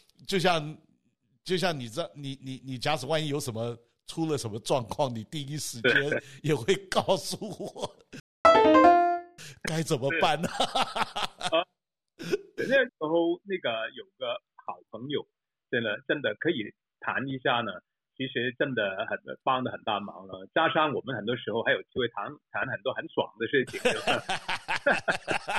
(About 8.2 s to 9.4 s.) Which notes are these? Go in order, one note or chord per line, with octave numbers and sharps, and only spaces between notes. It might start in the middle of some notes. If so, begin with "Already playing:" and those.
E5
A4
D#4
C5
F4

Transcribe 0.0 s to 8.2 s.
就像就像你知道，你你你假使万一有什么。出了什么状况，你第一时间也会告诉我